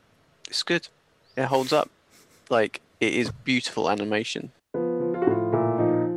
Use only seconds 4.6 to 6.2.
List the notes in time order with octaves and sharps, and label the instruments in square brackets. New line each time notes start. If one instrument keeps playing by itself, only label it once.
[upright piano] F3 B3
F3
F4
F#4
A2 F4
A#2 E4
F3 D#4